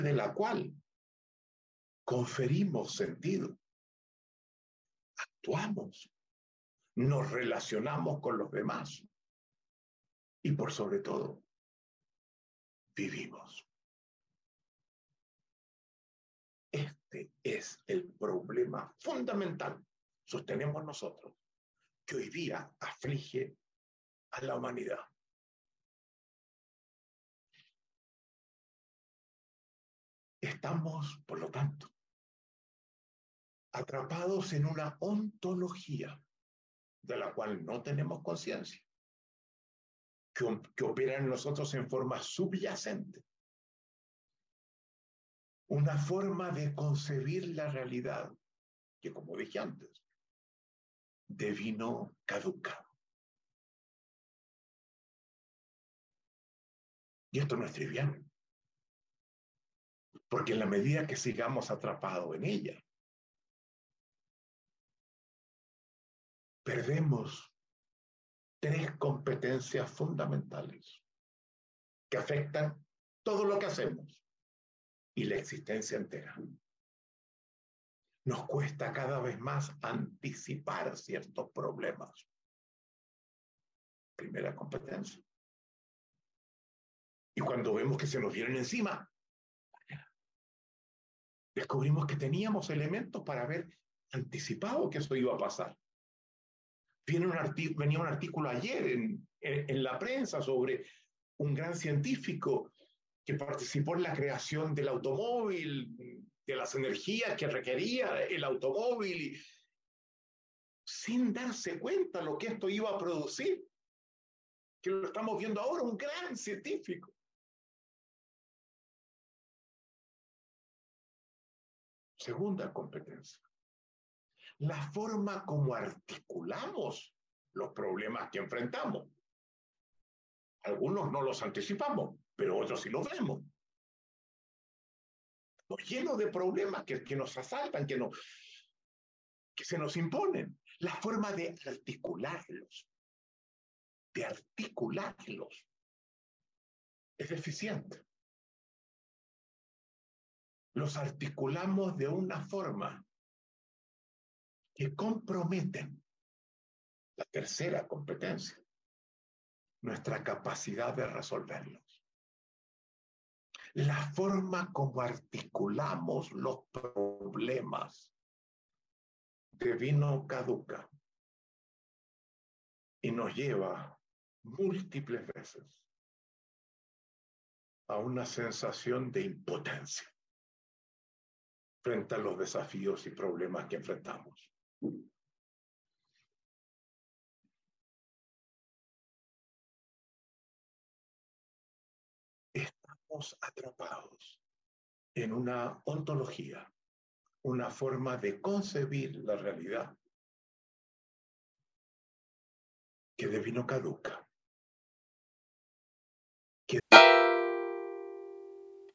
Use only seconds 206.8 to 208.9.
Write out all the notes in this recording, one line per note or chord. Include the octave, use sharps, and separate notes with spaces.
F4 G4 A#4 B4 E5